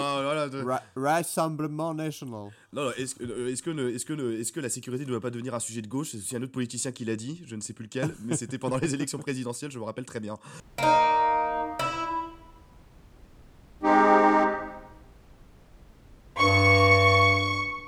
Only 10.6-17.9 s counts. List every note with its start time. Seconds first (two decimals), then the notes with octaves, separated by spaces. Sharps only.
10.78 A#3 D#4
11.79 E4
13.83 G#3 C4 D#4 G4
16.39 G2 C#6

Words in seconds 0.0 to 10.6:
hein, voilà, de- Ra- Rassemblement National. Non, non, est-ce que, euh, est-ce que, est-ce que, la sécurité ne doit pas devenir un sujet de gauche? C'est aussi un autre politicien qui l'a dit, je ne sais plus lequel, mais c'était pendant les élections présidentielles, je me rappelle très bien.